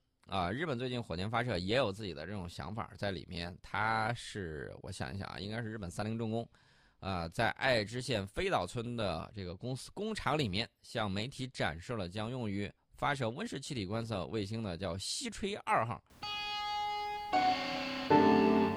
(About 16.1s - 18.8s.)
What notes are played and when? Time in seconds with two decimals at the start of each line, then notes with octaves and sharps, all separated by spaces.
16.23 G#4
17.33 C4 C#5 F#5
18.10 F#2 D3 A3 C4 G4 A5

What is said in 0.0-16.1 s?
啊，日本最近火箭发射也有自己的这种想法在里面。它是我想一想啊，应该是日本三菱重工，啊，在爱知县飞岛村的这个公司工厂里面，向媒体展示了将用于发射温室气体观测卫星的叫“西吹二号”。